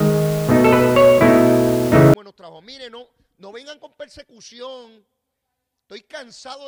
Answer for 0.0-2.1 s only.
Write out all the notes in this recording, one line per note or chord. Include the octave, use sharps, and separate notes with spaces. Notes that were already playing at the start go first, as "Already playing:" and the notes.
Already playing: D#3 G#3 D#4
B2 A3 D#4
A4
B4
C#5
B2 A3 D#4 E4
C#3 E3 A3 D#4